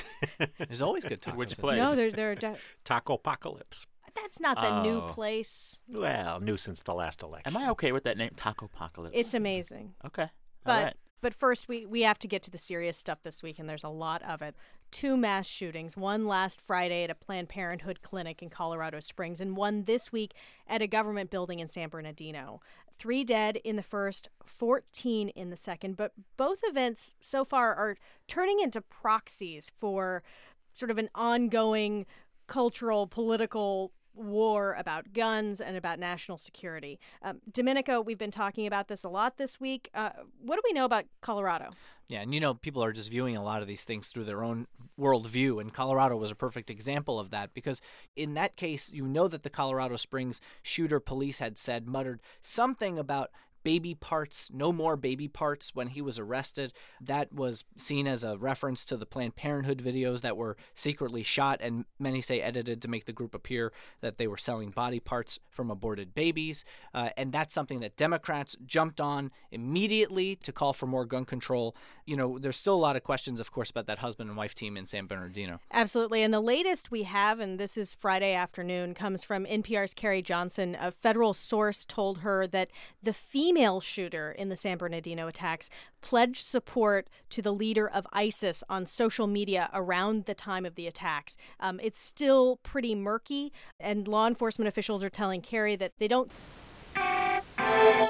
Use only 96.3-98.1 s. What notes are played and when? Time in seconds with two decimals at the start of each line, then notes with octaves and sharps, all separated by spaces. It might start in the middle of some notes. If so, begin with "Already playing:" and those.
96.97 F#4 G4
97.59 B3 G4 A4 C5 E5 A5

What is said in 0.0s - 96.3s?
There's always good tacos. Which place? No, there, there are. De- Taco Apocalypse. That's not the new Oh. place. Well, new since the last election. Am I okay with that name? Taco Apocalypse. It's amazing. okay. But All right. but first we we have to get to the serious stuff this week and there's a lot of it. Two mass shootings, one last Friday at a Planned Parenthood clinic in Colorado Springs and one this week at a government building in San Bernardino. 3 dead in the first, 14 in the second, but both events so far are turning into proxies for sort of an ongoing cultural political war about guns and about national security. Um, Domenico, we've been talking about this a lot this week. Uh, what do we know about Colorado? Yeah, and you know, people are just viewing a lot of these things through their own worldview, and Colorado was a perfect example of that because in that case, you know that the Colorado Springs shooter police had said, muttered something about baby parts, no more baby parts when he was arrested. That was seen as a reference to the Planned Parenthood videos that were secretly shot and many say edited to make the group appear that they were selling body parts from aborted babies. Uh, and that's something that Democrats jumped on immediately to call for more gun control. You know, there's still a lot of questions, of course, about that husband and wife team in San Bernardino. Absolutely. And the latest we have, and this is Friday afternoon, comes from NPR's Carrie Johnson. A federal source told her that the female shooter in the San Bernardino attacks pledged support to the leader of ISIS on social media around the time of the attacks. Um, it's still pretty murky, and law enforcement officials are telling Carrie that they don't